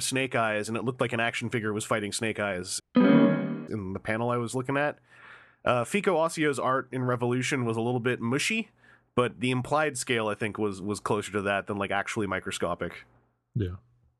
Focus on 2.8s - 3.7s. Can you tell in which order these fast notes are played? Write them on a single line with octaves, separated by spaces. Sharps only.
B3 G3 C#4 A#3 D#3